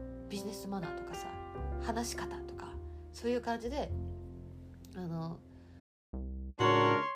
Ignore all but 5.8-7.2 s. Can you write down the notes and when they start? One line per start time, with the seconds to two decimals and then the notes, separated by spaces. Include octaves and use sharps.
6.13 C2
6.60 C#2 A2 D4 F#4 A#4 C#5 C6